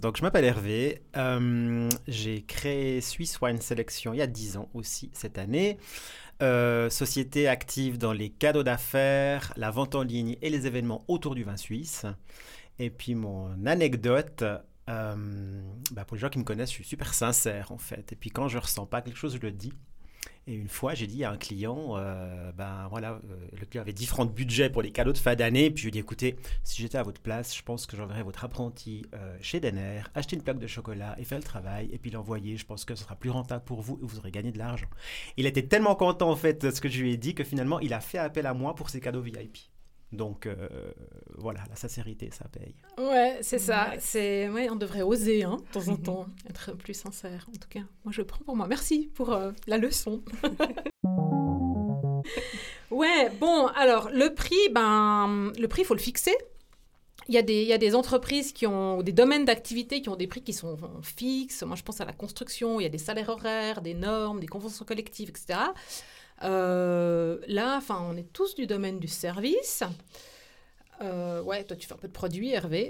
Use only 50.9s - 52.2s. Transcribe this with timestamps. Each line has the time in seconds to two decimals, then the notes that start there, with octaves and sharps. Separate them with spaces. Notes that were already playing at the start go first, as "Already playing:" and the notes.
51.04 F#3
51.18 D#3
51.32 C#4
51.47 F2
51.60 C4
51.75 G#3
51.88 C#3
52.03 C#3